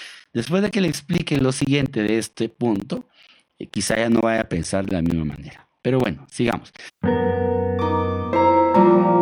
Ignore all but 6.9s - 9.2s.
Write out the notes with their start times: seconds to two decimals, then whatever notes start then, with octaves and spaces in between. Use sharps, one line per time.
7.04 F#2 B3 A#4
7.79 D#4 D6
8.33 E4 C5 A#5
8.74 A#2 F3 G3 A#5